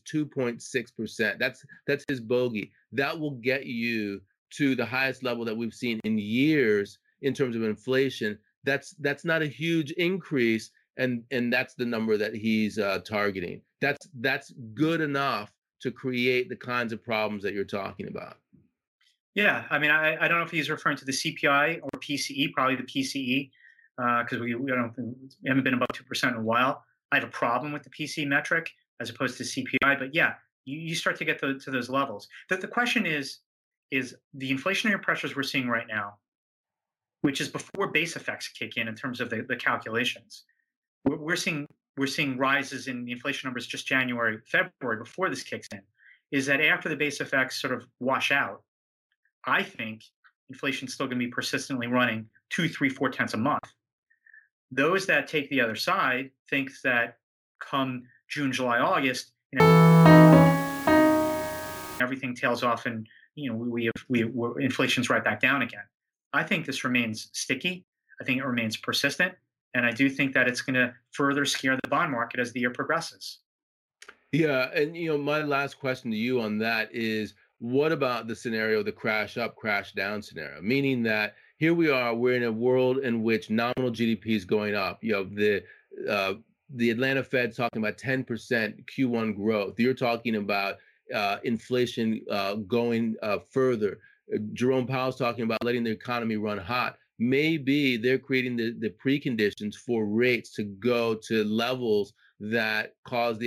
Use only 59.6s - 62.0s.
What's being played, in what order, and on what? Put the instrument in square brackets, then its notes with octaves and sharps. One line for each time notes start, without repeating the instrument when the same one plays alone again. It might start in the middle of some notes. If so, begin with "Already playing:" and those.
Already playing: [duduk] E3 [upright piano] A4
[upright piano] D#4
C#4
D#4